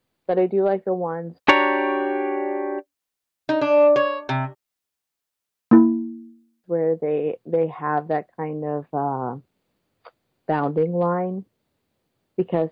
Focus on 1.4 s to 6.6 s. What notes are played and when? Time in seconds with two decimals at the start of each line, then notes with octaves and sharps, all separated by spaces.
1.48 D4 F#4 G4 C#5 D5 A#5
3.49 D#4
3.61 D4
3.96 C#5
4.29 C3
5.71 A#3 E4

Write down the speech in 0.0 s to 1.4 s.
but I do like the ones